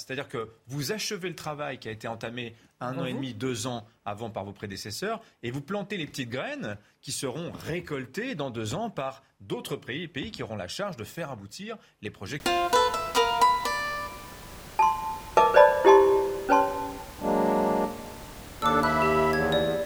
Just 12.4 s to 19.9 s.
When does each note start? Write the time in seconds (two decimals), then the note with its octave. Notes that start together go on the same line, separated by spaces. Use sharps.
12.46 F4 C5 F5
12.73 A4 B4
12.94 E5
13.15 A#4 F5 B5 D#6
13.41 B5
13.65 D5
14.79 A5 C6
15.37 A#4 B4 D#5 E5 A5 D6
15.54 B4 C5 D5 D#5 A5 B5
15.85 E4 G4 D#5 A5 C6
16.49 C#4 B4 C#5 A5 C6
17.20 F#3 G#3 A#3 D4
18.62 D#2 D4 A4 D6 E6
18.83 E5 B5 F#6
19.02 G4
19.33 E2 G#6
19.52 D5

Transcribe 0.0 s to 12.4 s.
C'est-à-dire que vous achevez le travail qui a été entamé un an et demi, deux ans avant par vos prédécesseurs, et vous plantez les petites graines qui seront récoltées dans deux ans par d'autres pays, pays qui auront la charge de faire aboutir les projets